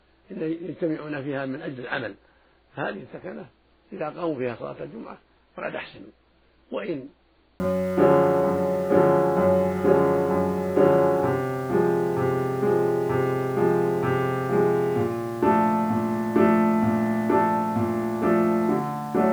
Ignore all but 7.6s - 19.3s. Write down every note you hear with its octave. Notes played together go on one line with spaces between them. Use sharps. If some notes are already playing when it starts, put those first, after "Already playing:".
Already playing: F#2
D3 F3 G#3 C#4
F#2
D3 F3 G#3 C#4
F#2
D3 F3 G#3 C#4
F#2
D3 F3 G#3 C#4
C3
F3 G#3
C3
F3 G#3
C3
F3 G#3
C3
F3 G#3
A#2
F3 A3 D4
A#2
F3 A3 D4
A#2
F3 A3 D4
A#2
F3 A3 D4
D3
F#3 A3 D4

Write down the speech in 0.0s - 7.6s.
إن يجتمعون فيها من أجل العمل. هذه السكنة إذا قاموا فيها صلاة الجمعة فقد أحسنوا وإن